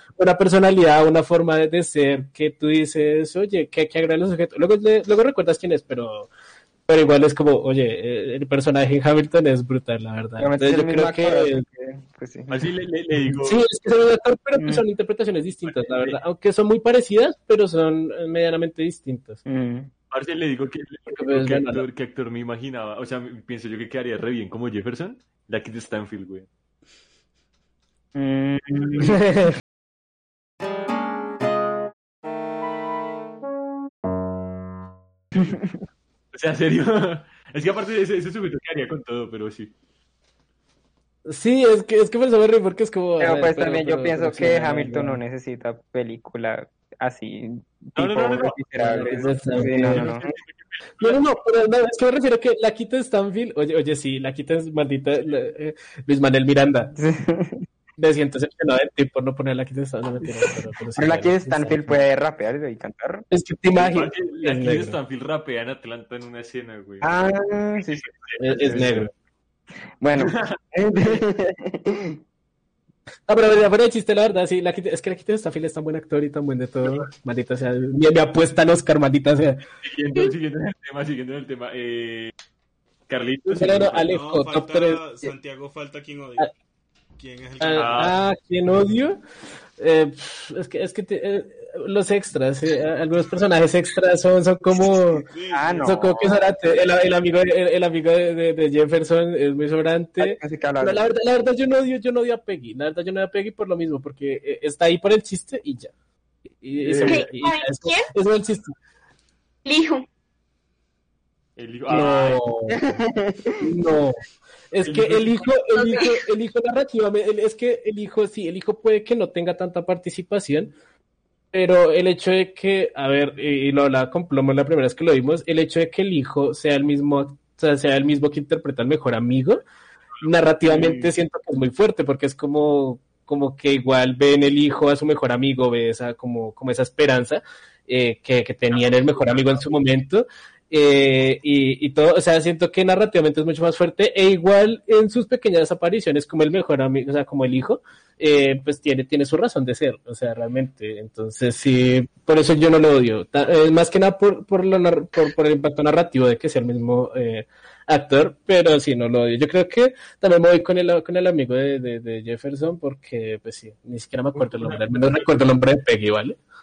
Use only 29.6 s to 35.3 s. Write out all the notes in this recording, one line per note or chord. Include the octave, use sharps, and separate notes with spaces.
F3 G3 G#3
G#3 A#3 C#4 D4 G#4
C3 G#3 C4 F4 G#4 D#5
D#3 A3
B5
C#4
F#2